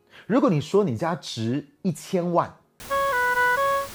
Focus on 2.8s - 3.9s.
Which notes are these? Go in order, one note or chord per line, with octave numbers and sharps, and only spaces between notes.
C#5
B4
B4
C#5